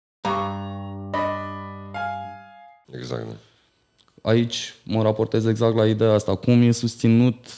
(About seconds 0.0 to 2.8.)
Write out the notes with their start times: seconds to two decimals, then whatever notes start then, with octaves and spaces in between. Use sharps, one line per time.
0.25 G2 A#5 C#6
1.14 D4 D#5 B5
1.94 F5 G#5